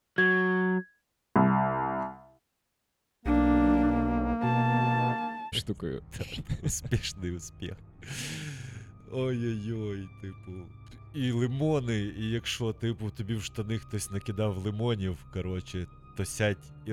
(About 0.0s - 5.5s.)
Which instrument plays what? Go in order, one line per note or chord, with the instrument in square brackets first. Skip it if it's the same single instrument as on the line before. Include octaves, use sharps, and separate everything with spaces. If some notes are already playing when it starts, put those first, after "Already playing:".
[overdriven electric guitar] F#3 [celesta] G#6
[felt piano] C2
[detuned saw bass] B1 [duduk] A#3 [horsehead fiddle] D4
[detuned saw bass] B2 [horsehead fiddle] A5